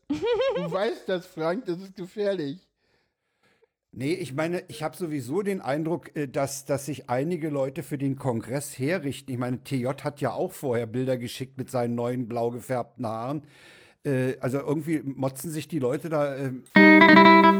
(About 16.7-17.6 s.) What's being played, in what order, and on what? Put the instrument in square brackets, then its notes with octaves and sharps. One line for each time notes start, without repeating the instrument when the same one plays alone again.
[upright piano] G3 [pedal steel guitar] D#4
[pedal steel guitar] E4
D#4
[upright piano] G3 [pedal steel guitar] E4
[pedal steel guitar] E4
E4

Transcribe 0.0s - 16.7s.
Du weißt das, Frank, das ist gefährlich. Nee, ich meine, ich habe sowieso den Eindruck, äh, dass, dass sich einige Leute für den Kongress herrichten. Ich meine, TJ hat ja auch vorher Bilder geschickt mit seinen neuen blau gefärbten Haaren. Äh, Also irgendwie motzen sich die Leute da äh,